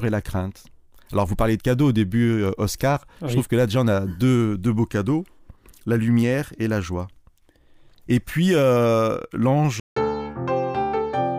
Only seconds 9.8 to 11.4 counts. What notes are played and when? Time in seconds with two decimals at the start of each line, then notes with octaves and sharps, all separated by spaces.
9.96 D2 A4
10.36 C3 F3
10.48 G4 C5
10.74 D2 G4
10.93 A4
11.13 C3 F3 D5 G5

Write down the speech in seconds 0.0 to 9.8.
et la crainte. Alors vous parliez de cadeaux au début, euh, Oscar. Oui. Je trouve que là déjà on a deux, deux beaux cadeaux, la lumière et la joie. Et puis euh, l'ange